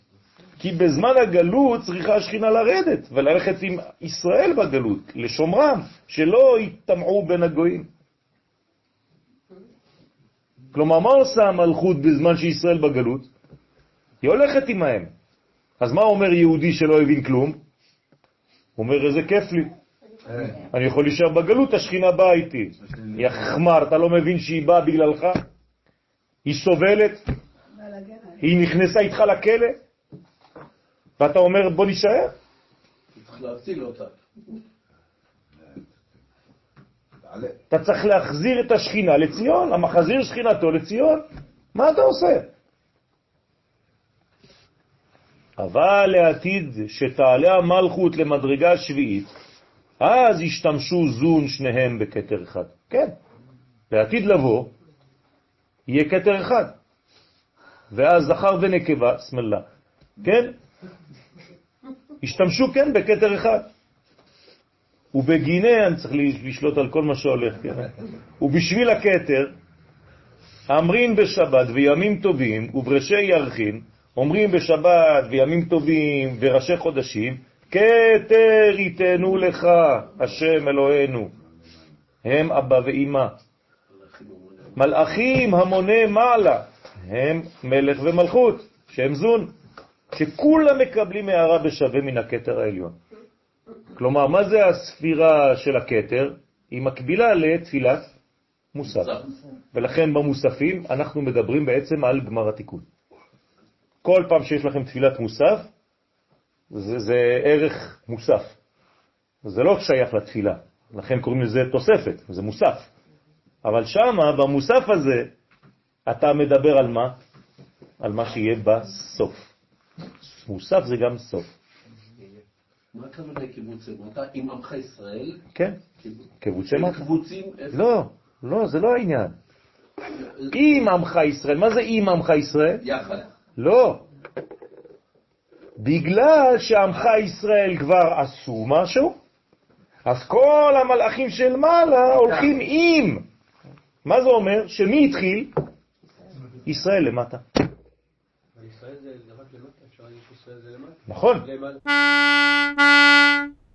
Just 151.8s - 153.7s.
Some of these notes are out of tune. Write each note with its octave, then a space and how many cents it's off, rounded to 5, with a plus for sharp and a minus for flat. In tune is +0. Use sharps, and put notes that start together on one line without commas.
D4 -40
D4 -40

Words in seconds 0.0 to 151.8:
כי בזמן הגלות צריכה השכינה לרדת וללכת עם ישראל בגלות, לשומרם, שלא יטמעו בין הגויים. כלומר, מה עושה המלכות בזמן שישראל בגלות? היא הולכת עמהם. אז מה אומר יהודי שלא הבין כלום? הוא אומר, איזה כיף לי. אני יכול להישאר בגלות, השכינה באה איתי. יא חמר, אתה לא מבין שהיא באה בגללך? היא סובלת. היא נכנסה איתך לכלא, ואתה אומר בוא נשאר? צריך להציל אותה. אתה צריך להחזיר את השכינה לציון, המחזיר שכינתו לציון. מה אתה עושה? אבל לעתיד שתעלה המלכות למדרגה השביעית, אז ישתמשו זון שניהם בכתר אחד. כן, לעתיד לבוא יהיה כתר אחד. ואז זכר ונקבה, סמלה, כן? ישתמשו כן בכתר אחד. ובגינה, אני צריך לשלוט על כל מה שהולך, כן? ובשביל הכתר, אמרין בשבת וימים טובים ובראשי ירחין, אומרים בשבת וימים טובים וראשי חודשים, כתר ייתנו לך, השם אלוהינו, הם אבא ואמא. מלאכים המונה מעלה, הם מלך ומלכות, שהם זון, שכולם מקבלים הערה בשווה מן הכתר העליון. כלומר, מה זה הספירה של הכתר? היא מקבילה לתפילת מוסף. ולכן במוספים אנחנו מדברים בעצם על גמר התיקון. כל פעם שיש לכם תפילת מוסף, זה, זה ערך מוסף. זה לא שייך לתפילה, לכן קוראים לזה תוספת, זה מוסף. אבל שמה, במוסף הזה, אתה מדבר על מה? על מה שיהיה בסוף. מוסף זה גם סוף. מה הכוונה קיבוץ מטה? עם עמך ישראל? כן, קיבוצי מטה. קיבוצים? לא, לא, זה לא העניין. עם עמך ישראל, מה זה עם עמך ישראל? יחד. לא. בגלל שעמך ישראל כבר עשו משהו, אז כל המלאכים של מעלה הולכים עם. מה זה אומר? שמי התחיל? ישראל למטה. ישראל זה רק למטה, נכון.